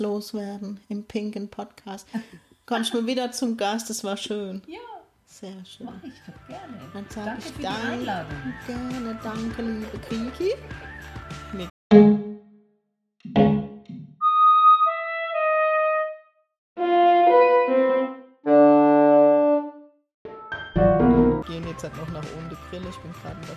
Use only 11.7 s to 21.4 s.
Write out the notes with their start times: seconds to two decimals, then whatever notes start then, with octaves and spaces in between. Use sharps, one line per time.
11.91 G#3
13.36 C#2
14.21 D#6
14.86 E5
15.33 D#5
16.80 F4
17.30 B4
17.68 C4
18.46 D3 D4
20.25 A4
20.52 G6
20.76 G#1 E3 F#3 F4 F#4 D5
21.00 B1 E3 A#3 B3 E4 F#4
21.14 D#3 A#3 C4 A#4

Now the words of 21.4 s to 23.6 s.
gehen jetzt halt noch nach oben Grill. Ich bin gerade in der